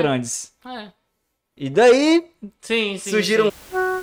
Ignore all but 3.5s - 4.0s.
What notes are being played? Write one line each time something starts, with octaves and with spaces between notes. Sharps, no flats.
F#4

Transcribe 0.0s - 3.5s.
grandes. É. E daí Sim, surgiram sim.